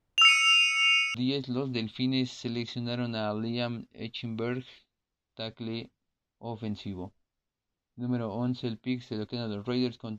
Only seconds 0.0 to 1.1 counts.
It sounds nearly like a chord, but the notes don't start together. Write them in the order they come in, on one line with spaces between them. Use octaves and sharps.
F7 E6 C#7 D#7